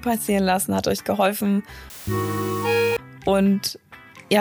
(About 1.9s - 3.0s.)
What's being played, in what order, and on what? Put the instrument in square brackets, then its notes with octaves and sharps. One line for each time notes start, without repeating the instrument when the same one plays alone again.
[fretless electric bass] G#2 [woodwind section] D#3 E4 F#4
[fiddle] A#4 G#5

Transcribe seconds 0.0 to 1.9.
passieren lassen hat euch geholfen